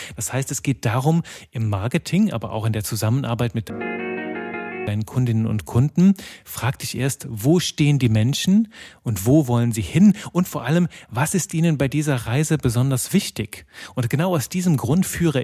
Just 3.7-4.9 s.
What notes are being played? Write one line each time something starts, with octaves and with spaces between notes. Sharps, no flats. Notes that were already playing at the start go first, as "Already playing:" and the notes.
Already playing: G#2 F#3 A#3
F4 G#4
D#4 F#4
D#4 F#4
F4 G#4
F4 G#4
F#4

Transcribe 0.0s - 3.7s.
Das heißt, es geht darum, im Marketing, aber auch in der Zusammenarbeit mit